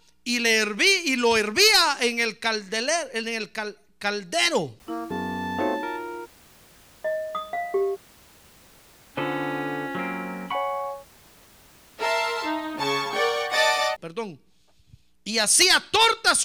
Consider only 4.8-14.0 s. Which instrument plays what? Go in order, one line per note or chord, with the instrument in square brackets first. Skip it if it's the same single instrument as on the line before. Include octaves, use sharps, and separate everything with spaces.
[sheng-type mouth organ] A#3 [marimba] E4
[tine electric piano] F#2 [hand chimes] B3 G#4 [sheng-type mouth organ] A5
[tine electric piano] A3 C4 F4 [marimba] D#4 F#4 C#5
[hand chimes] F4 [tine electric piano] A#4
[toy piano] D#5
D#6
F5
G4
[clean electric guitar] D3 B3 A4 [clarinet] C#4 [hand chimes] F4 C5
[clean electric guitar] F#3 A#3 C4
[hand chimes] C#5 G#5 C#6 [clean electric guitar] F#5 B5
[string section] A#4 E5 A5 C6
D#4
C#3 A5 C#6
A#4 D5 F#5 G5 C#6
D5 D#5 F#5 A5 D6 A6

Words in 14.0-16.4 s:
perdón, y hacía tortas